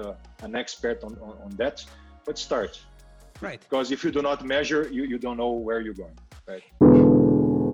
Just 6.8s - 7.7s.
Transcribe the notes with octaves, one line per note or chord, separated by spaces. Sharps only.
E1 E2 D3